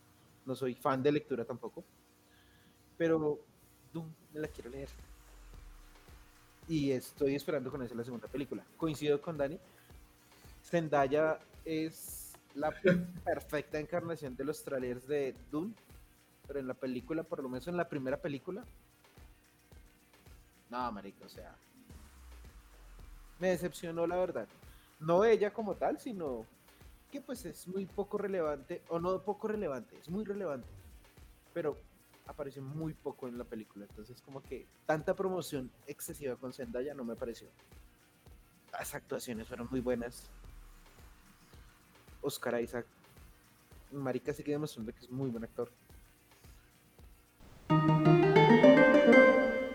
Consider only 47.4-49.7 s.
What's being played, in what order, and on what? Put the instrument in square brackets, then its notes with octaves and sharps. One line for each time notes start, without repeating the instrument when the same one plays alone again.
[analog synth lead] D#3 [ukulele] D#4
[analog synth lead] D#3 [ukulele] D#4
[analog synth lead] D#3 [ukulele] F4
[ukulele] G4
[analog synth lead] D#3 [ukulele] A4
[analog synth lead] A#3 [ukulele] A#4
[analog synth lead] C4 [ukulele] D5
[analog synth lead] D4 [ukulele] C5
[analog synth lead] D4 [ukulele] D5
[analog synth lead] A#3
[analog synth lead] C4 [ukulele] C5